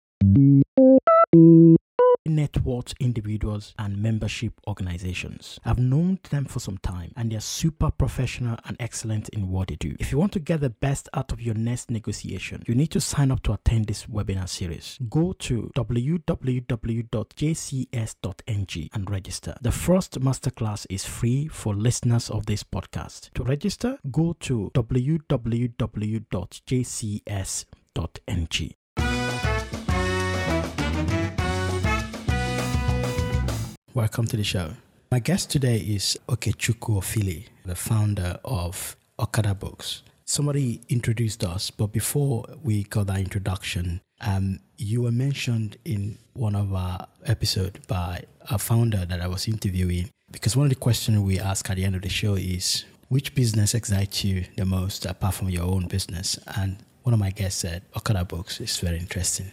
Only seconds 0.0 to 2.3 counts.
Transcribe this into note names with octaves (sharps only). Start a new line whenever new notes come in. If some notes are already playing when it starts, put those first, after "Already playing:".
G2
C#3
C4
E5
E3
B4